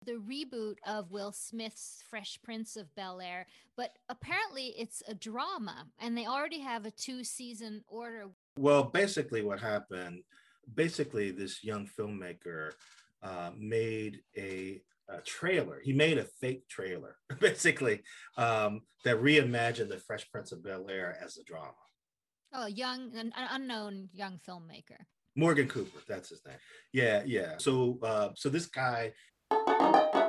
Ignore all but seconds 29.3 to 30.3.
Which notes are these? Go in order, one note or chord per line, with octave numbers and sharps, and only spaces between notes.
A4
F#4 A4
E3 G3 D#4
D#5 G5
G#3 F#4 E5